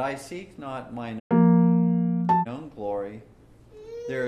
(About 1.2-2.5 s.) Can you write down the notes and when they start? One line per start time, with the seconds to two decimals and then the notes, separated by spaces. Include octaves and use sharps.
1.31 F3 A#3
2.29 A5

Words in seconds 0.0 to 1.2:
I seek not mine